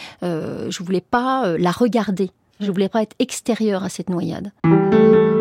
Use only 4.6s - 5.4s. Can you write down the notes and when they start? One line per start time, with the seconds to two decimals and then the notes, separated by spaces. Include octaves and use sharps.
4.64 E3
4.71 G3
4.92 A3
5.13 A3